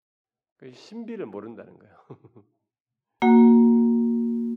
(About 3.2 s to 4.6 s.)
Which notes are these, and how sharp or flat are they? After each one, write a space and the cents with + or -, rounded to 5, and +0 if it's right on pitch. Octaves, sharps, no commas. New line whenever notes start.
A#3 +0 F#4 -15 F#5 +0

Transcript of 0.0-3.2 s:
그 신비를 모른다는 거예요.